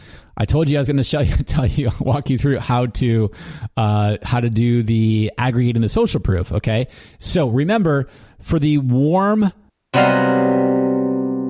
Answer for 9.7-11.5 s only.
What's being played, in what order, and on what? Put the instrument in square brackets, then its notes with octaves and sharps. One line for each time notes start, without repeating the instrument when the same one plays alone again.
[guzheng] C3 F#3 G3 B3 D#5 F5